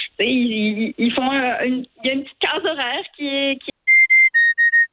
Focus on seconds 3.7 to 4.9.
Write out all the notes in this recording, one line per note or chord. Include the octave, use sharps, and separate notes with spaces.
C7
C7
A#6
A#6
A#6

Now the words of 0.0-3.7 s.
ils, ils- ils font une, il y a une petite case horaire qui est qui